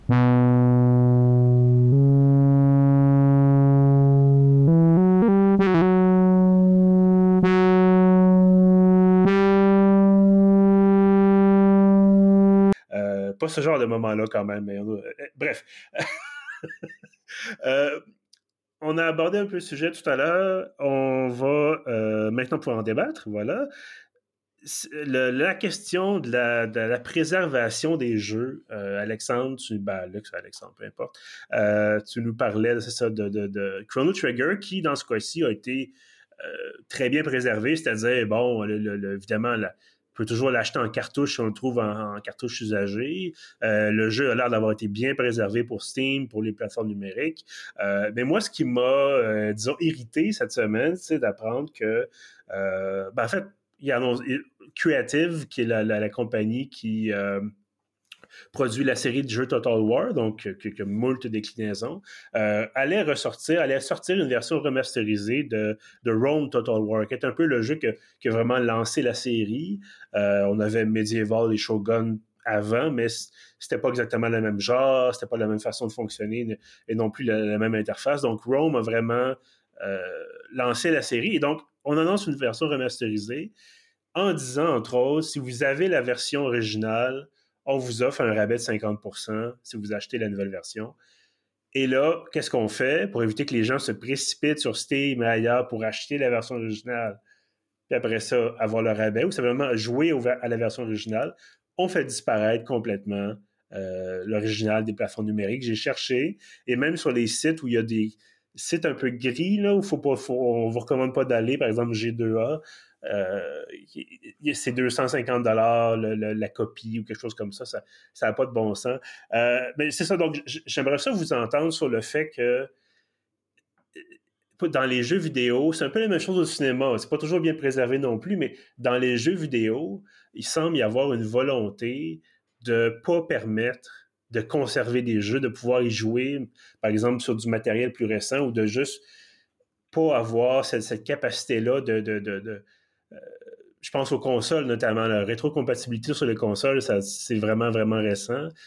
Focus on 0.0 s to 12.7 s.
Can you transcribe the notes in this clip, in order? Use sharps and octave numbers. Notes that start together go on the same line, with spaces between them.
B2
C#3
E3
F#3
A#3
G3
G3
F#3
E3
F#3
F#3
G3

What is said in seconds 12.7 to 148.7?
Euh, pas ce genre de moment-là quand même, mais euh, bref. euh, on a abordé un peu le sujet tout à l'heure. On va euh, maintenant pouvoir en débattre, voilà la question de la, de la, préservation des jeux, euh, Alexandre, tu, ben, Alexandre, peu importe, euh, tu nous parlais, c'est ça, de, de, de, Chrono Trigger, qui, dans ce cas-ci, a été euh, très bien préservé, c'est-à-dire, bon, le, évidemment, on peut toujours l'acheter en cartouche si on le trouve en, cartouche usagée. le jeu a l'air d'avoir été bien préservé pour Steam, pour les plateformes numériques. mais moi, ce qui m'a, disons, irrité cette semaine, c'est d'apprendre que, ben, en fait, il Creative, qui est la, la, compagnie qui euh, produit la série de jeux Total War, donc qui, a moult déclinaisons, euh, allait ressortir, allait sortir une version remasterisée de, de Rome Total War, qui est un peu le jeu que, qui a vraiment lancé la série. Euh, on avait Medieval et Shogun avant, mais c'était pas exactement le même genre, c'était pas la même façon de fonctionner et non plus la même interface. Donc Rome a vraiment euh, lancé la série et donc on annonce une version remasterisée en disant, entre autres, si vous avez la version originale, on vous offre un rabais de 50% si vous achetez la nouvelle version. Et là, qu'est-ce qu'on fait pour éviter que les gens se précipitent sur Steam et ailleurs pour acheter la version originale, puis après ça, avoir le rabais, ou simplement jouer à la version originale? On fait disparaître complètement euh, l'original des plateformes numériques. J'ai cherché, et même sur les sites où il y a des, c'est un peu gris là où faut pas on vous recommande pas d'aller par exemple G2A euh, c'est 250 dollars la copie ou quelque chose comme ça ça ça a pas de bon sens euh, mais c'est ça donc j'aimerais ça vous entendre sur le fait que dans les jeux vidéo, c'est un peu la même chose au cinéma. C'est pas toujours bien préservé non plus, mais dans les jeux vidéo, il semble y avoir une volonté de pas permettre de conserver des jeux, de pouvoir y jouer, par exemple, sur du matériel plus récent ou de juste pas avoir cette, capacité-là de, de, de, euh, je pense aux consoles notamment, la rétrocompatibilité sur les consoles, ça, c'est vraiment, vraiment récent.